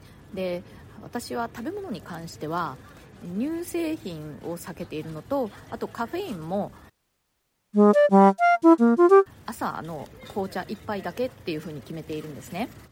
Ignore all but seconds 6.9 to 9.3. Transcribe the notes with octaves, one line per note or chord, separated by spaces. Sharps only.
G#3
D5
G3
F5
E4
A#3
F4
G4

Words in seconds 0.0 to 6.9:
で私は食べ物に関しては乳製品を避けているのとあとカフェインも